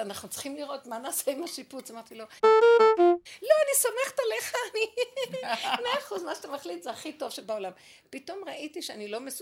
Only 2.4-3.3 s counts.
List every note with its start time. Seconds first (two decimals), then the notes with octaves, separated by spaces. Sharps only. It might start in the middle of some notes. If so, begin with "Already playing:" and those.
2.44 A4
2.62 A#4
2.79 A4
2.99 F4